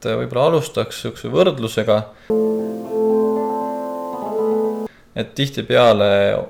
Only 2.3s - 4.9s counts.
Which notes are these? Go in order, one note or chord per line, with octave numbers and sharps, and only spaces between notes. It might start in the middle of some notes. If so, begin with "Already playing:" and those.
Already playing: A2 F3 D4
C3
A3
C4
D4
D4
C4
C4
B3
G#3 A3
B3
B3
A3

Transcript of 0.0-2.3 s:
võib-olla alustaks sihukese võrdlusega,